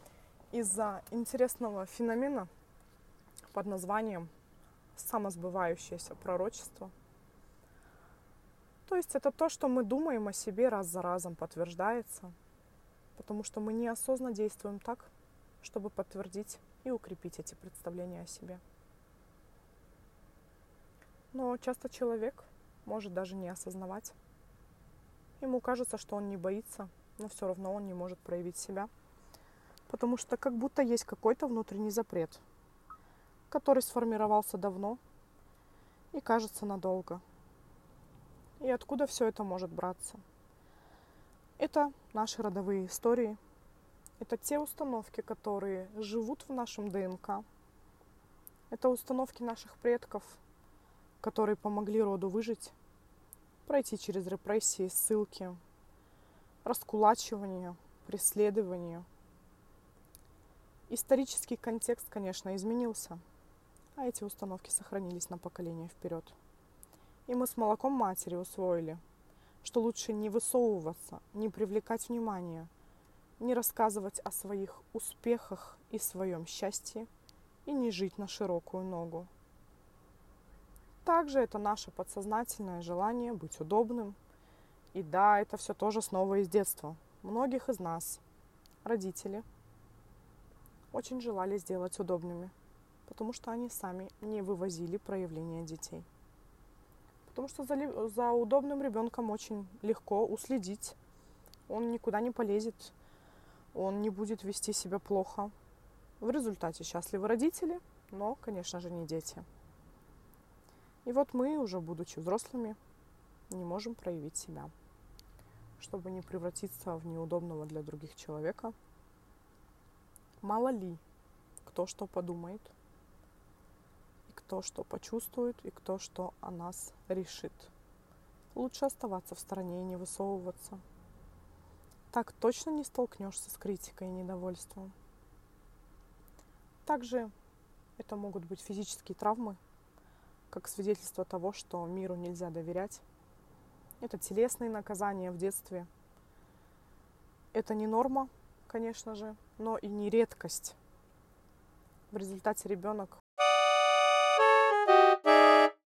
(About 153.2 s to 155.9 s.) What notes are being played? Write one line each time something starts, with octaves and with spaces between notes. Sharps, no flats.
D5 F#5 D#6
A4 C#5
G#4
F#4 G4 D#5
D#4 G#4 D5 E5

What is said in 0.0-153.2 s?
из-за интересного феномена под названием самосбывающееся пророчество– то есть это то, что мы думаем о себе раз за разом подтверждается, потому что мы неосознанно действуем так, чтобы подтвердить и укрепить эти представления о себе. Но часто человек может даже не осознавать. Ему кажется, что он не боится, но все равно он не может проявить себя. Потому что как будто есть какой-то внутренний запрет, который сформировался давно и кажется надолго– и откуда все это может браться? Это наши родовые истории. Это те установки, которые живут в нашем ДНК. Это установки наших предков, которые помогли роду выжить, пройти через репрессии, ссылки, раскулачивание, преследование. Исторический контекст, конечно, изменился, а эти установки сохранились на поколение вперед. И мы с молоком матери усвоили, что лучше не высовываться, не привлекать внимания, не рассказывать о своих успехах и своем счастье и не жить на широкую ногу. Также это наше подсознательное желание быть удобным. И да, это все тоже снова из детства. Многих из нас, родители, очень желали сделать удобными, потому что они сами не вывозили проявления детей. Потому что за, за удобным ребенком очень легко уследить. Он никуда не полезет, он не будет вести себя плохо. В результате счастливы родители, но, конечно же, не дети. И вот мы, уже будучи взрослыми, не можем проявить себя, чтобы не превратиться в неудобного для других человека. Мало ли, кто что подумает– кто что почувствует и кто что о нас решит. Лучше оставаться в стороне и не высовываться. Так точно не столкнешься с критикой и недовольством. Также это могут быть физические травмы, как свидетельство того, что миру нельзя доверять. Это телесные наказания в детстве. Это не норма, конечно же, но и не редкость. В результате ребенок